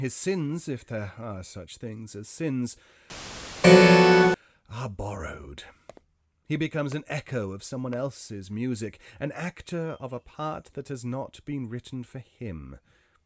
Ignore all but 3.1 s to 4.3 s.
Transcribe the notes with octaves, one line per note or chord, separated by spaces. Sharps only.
F3 F#3 B3 D4 F#4 A4 C#5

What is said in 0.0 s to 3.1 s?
His sins, if there are such things as sins,